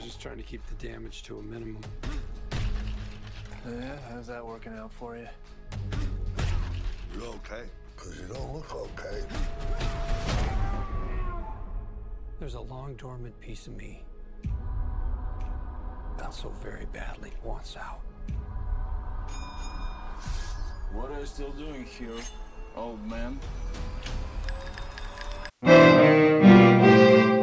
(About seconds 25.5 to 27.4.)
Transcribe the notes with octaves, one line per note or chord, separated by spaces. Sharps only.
B2 E3 D4 C5 E5
D#3
B2 G3 A#3 F4
A2 G4 C5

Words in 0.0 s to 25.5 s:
just trying to keep the damage to a minimum. Yeah, how's that working out for you? You okay? Because you don't look okay. There's a long dormant piece of me that so very badly wants out. What are you still doing here, old man?